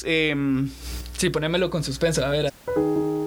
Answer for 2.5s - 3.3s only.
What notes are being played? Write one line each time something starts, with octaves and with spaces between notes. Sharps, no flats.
B4
D#3 G#4
D#3